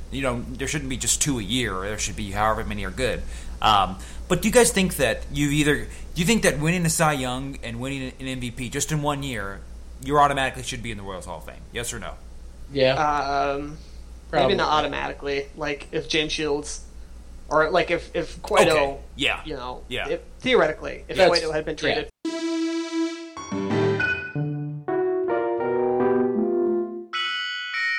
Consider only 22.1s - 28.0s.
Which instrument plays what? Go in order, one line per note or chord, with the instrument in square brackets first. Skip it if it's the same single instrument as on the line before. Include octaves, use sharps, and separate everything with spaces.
[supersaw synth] E4
[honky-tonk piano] C#6
G2
A2 D#3 G3 A3
F#6 D#7
[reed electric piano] D3
E4 F#4
F4 A#4 D5
[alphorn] B2 [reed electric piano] A#4 [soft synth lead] G5
[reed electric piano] B3 G4
[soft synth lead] A3 [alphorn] F4
[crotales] E6 F#6 B6 C#7 D#7 F#7
E6 A#6 C#7 D7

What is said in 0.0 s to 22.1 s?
You know, there shouldn't be just two a year. There should be however many are good. Um, but do you guys think that you either do you think that winning a Cy Young and winning an MVP just in one year, you automatically should be in the Royals Hall of Fame? Yes or no? Yeah, Um, Probably. maybe not automatically. Like if James Shields, or like if if Cueto, Okay. Yeah. you know, Yeah. if, theoretically, if That's- Cueto had been traded yeah.